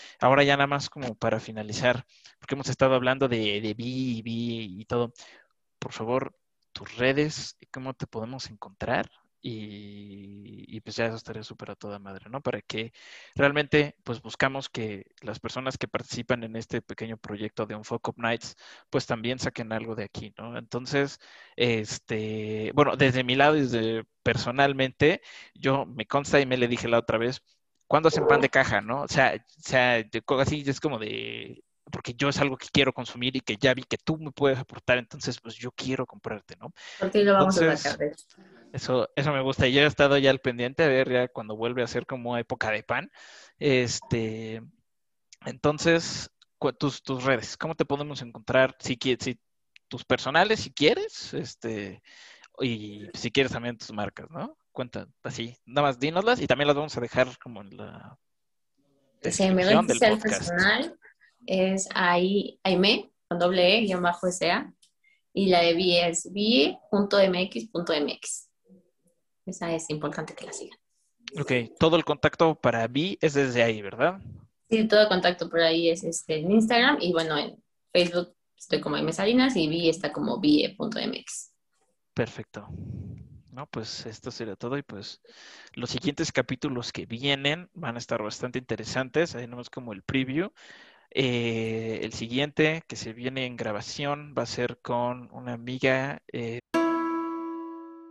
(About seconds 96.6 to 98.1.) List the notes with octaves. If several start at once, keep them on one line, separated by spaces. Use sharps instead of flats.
E4 C#5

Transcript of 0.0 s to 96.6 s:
Ahora ya nada más como para finalizar, porque hemos estado hablando de, de B y todo. Por favor, tus redes y cómo te podemos encontrar. Y, pues ya eso estaría súper a toda madre, ¿no? Para que realmente pues buscamos que las personas que participan en este pequeño proyecto de un Up Nights pues también saquen algo de aquí, ¿no? Entonces, este, bueno, desde mi lado, desde personalmente, yo me consta y me le dije la otra vez, ¿cuándo hacen pan de caja, no? O sea, o sea, así es como de, porque yo es algo que quiero consumir y que ya vi que tú me puedes aportar, entonces pues yo quiero comprarte, ¿no? Porque lo vamos a sacar eso, eso me gusta. Yo he estado ya al pendiente a ver ya cuando vuelve a ser como época de pan. Este, entonces, tus, tus redes, ¿cómo te podemos encontrar? Si, si tus personales, si quieres, este, y si quieres también tus marcas, ¿no? Cuenta así, nada más dínoslas y también las vamos a dejar como en la descripción del podcast. personal es ahí, Aime, con doble E, guion bajo SA, y la de BI es BI.mx.mx. Esa es importante que la sigan. Ok, todo el contacto para Vi es desde ahí, ¿verdad? Sí, todo el contacto por ahí es este, en Instagram y bueno, en Facebook estoy como M Salinas y Vi está como vie.mx. Perfecto. No, pues esto sería todo y pues los siguientes capítulos que vienen van a estar bastante interesantes. Ahí tenemos como el preview. Eh, el siguiente que se viene en grabación va a ser con una amiga eh,